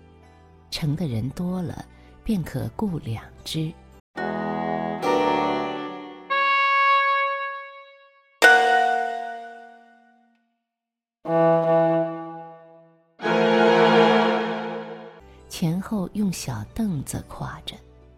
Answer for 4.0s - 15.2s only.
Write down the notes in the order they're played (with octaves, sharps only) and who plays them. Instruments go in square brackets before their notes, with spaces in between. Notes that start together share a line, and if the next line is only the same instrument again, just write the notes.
[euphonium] E2 [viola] G#3 [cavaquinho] F#4
[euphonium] D2 [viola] F#3 D4 [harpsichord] B3 A4 A#4 [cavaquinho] G4 A#5
[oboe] C#5
[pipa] A#3 F#5
[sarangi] E3
E3
[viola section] E3 F3 A3 A#4 F#5 G#5